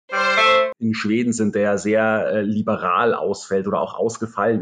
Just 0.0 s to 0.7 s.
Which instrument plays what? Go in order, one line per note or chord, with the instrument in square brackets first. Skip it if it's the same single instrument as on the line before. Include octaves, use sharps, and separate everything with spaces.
[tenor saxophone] G3 [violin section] C5
[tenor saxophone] A3